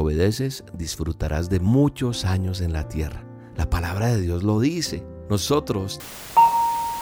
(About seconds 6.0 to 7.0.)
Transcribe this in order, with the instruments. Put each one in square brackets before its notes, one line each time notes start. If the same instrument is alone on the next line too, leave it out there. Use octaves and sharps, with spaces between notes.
[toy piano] A#5